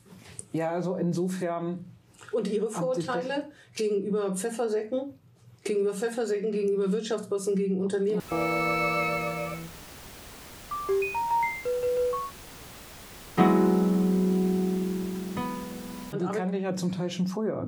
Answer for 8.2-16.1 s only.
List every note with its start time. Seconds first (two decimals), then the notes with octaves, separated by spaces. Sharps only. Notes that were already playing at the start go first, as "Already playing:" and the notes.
8.32 E3 A#3 D5 E6 C#7
10.71 D6
10.89 G4
11.02 D#7
11.15 A#5
11.31 A#5
11.43 C7
11.65 B4
11.83 B4
11.97 B4
12.13 C#6
13.37 F#3 G#3 B3 C4 E4 F#4
15.37 B3